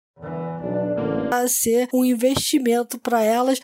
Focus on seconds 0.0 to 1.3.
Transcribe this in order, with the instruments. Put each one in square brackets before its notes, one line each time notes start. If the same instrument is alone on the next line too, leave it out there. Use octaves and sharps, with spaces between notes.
[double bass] E2 E3
[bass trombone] B1 [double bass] D4
[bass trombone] A1 [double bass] D3 [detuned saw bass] A#3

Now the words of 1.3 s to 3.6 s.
a ser um investimento para elas,